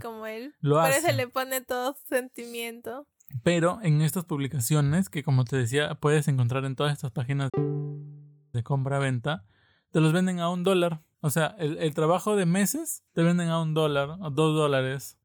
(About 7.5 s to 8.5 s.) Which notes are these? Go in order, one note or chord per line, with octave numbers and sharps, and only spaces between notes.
D3 G4